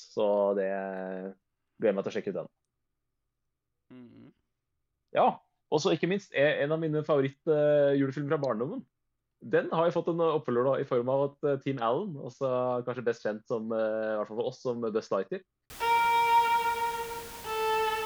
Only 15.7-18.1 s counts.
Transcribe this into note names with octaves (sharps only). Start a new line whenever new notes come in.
A#4
A4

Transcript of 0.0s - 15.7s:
Så det gleder meg til å sjekke ut den. Mhm. Ja, og så ikke minst er en av mine favoritt-julefilmer fra barndommen. Den har jeg fått en oppfølger da, i form av at eh, Team Allen, også kanskje best kjent som, eh, i hvert fall for oss som Best Lighter,